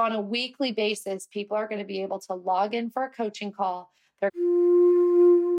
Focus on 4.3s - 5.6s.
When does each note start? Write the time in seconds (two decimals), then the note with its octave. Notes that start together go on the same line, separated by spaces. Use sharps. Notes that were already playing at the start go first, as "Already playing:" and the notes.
4.35 F4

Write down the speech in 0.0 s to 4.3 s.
on a weekly basis, people are going to be able to log in for a coaching call They're